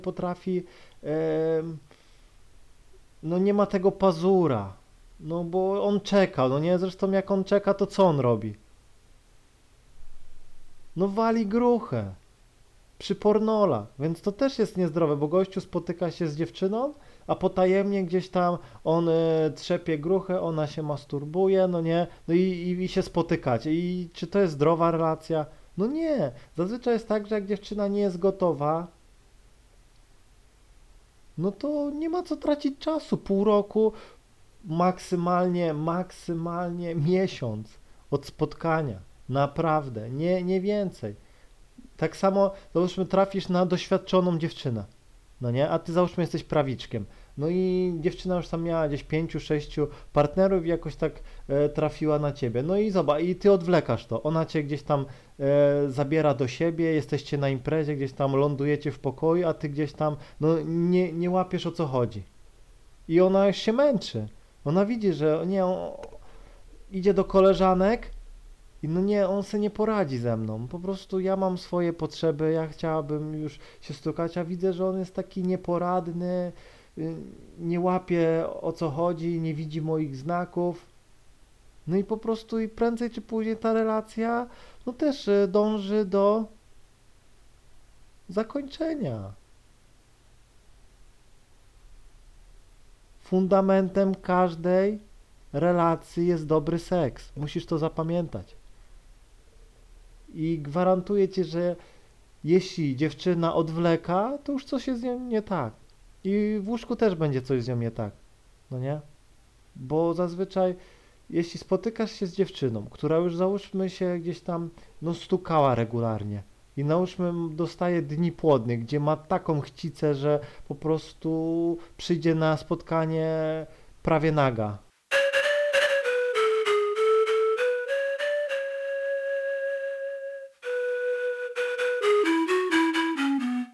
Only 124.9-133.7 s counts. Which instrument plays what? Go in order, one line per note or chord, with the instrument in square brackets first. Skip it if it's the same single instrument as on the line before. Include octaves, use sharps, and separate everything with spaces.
[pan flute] C#5
C#5
D5
C#5
D5
C#5
B4
A4
G#4
A4
A4
B4
C#5
D5
C#5
B4
B4
B4
G#4
E4
F#4
E4
E4
C#4
B3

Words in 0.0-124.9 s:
potrafi, e, no nie ma tego pazura, no bo on czeka, no nie, zresztą jak on czeka, to co on robi? No wali gruchę przy pornolach, więc to też jest niezdrowe, bo gościu spotyka się z dziewczyną, a potajemnie gdzieś tam on y, trzepie gruchę, ona się masturbuje, no nie, no i, i, i się spotykacie. I czy to jest zdrowa relacja? No nie. Zazwyczaj jest tak, że jak dziewczyna nie jest gotowa, no to nie ma co tracić czasu. Pół roku, maksymalnie, maksymalnie miesiąc od spotkania. Naprawdę, nie, nie więcej. Tak samo, załóżmy, trafisz na doświadczoną dziewczynę, no nie? A ty załóżmy jesteś prawiczkiem. No i dziewczyna już tam miała gdzieś pięciu, sześciu partnerów i jakoś tak e, trafiła na ciebie. No i zobacz, i ty odwlekasz to. Ona cię gdzieś tam e, zabiera do siebie, jesteście na imprezie, gdzieś tam lądujecie w pokoju, a ty gdzieś tam, no nie, nie łapiesz o co chodzi. I ona już się męczy. Ona widzi, że nie, idzie do koleżanek i no nie, on se nie poradzi ze mną. Po prostu ja mam swoje potrzeby, ja chciałabym już się stukać, a widzę, że on jest taki nieporadny, y, nie łapie o co chodzi, nie widzi moich znaków. No i po prostu i prędzej czy później ta relacja no też y, dąży do zakończenia. Fundamentem każdej relacji jest dobry seks. Musisz to zapamiętać. I gwarantuję ci, że jeśli dziewczyna odwleka, to już coś jest z nią nie tak. I w łóżku też będzie coś z nią nie tak. No nie? Bo zazwyczaj, jeśli spotykasz się z dziewczyną, która już załóżmy się gdzieś tam, no stukała regularnie i nałóżmy dostaje dni płodny, gdzie ma taką chcicę, że po prostu przyjdzie na spotkanie prawie naga.